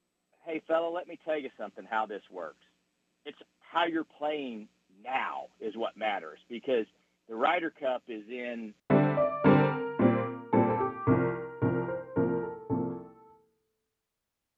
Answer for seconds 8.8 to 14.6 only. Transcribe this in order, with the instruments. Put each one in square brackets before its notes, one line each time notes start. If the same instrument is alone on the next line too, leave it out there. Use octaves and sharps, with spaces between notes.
[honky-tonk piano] D3 G3 C4 E5
D5
D3 G3 C4 A#4
A#2 G3 C4
A#2 G3 C4 A4
A4
G4
C2 C3 F3 A#4
C2 C3 F3 A#4
C5
C2 C3 F3 A#3 A#4
A4
C2 C3 F3 A#3 A4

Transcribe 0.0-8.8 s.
hey, fella, let me tell you something. How this works? It's how you're playing now is what matters because the Ryder Cup is in,